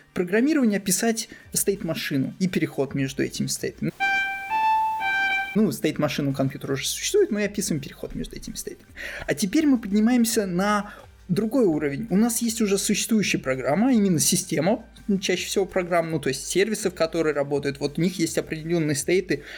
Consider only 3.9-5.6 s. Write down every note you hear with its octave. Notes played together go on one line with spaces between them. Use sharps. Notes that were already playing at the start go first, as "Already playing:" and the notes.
G5
A5
G5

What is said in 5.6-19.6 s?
Ну, стейт-машину компьютера уже существует, мы описываем переход между этими стейтами. А теперь мы поднимаемся на другой уровень. У нас есть уже существующая программа, именно система, чаще всего программ, ну, то есть сервисов, которые работают, вот у них есть определенные стейты,